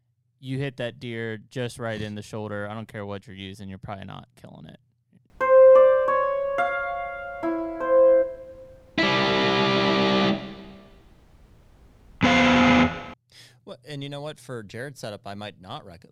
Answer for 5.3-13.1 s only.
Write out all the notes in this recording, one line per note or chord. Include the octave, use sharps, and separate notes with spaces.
C5
D5
C#5
F5
E4
C5
G3 E4
E2 B3 C5 F5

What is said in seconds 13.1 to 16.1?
Well, and you know what? For Jared's setup, I might not recommend.